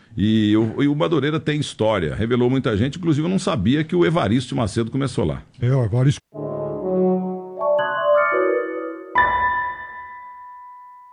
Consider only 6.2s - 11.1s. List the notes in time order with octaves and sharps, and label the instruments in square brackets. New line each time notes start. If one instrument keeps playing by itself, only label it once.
[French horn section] D2 A2 D3 G#3 D#5
F#3
[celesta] D5 E5 G#5 A5 C#6
C6 D#6 F#6 G#6 F#7
D5 E5 C6
D6 D#6 F6 A6 C#7
E4 F#4 A#4 B4 C#5
[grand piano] B5 A6